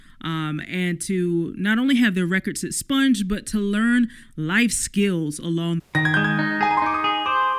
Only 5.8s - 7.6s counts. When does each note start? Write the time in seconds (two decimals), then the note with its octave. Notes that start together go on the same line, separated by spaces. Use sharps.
5.95 D#3 A#6
6.05 G#6
6.14 G#3 G6
6.24 G#6
6.39 D#4
6.61 G#4 G#5
6.70 A#5
6.77 C6
6.82 D#4 D6
6.94 D#6
7.04 G#4
7.26 C5 D6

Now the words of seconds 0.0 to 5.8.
Um, and to not only have their records expunged, but to learn life skills along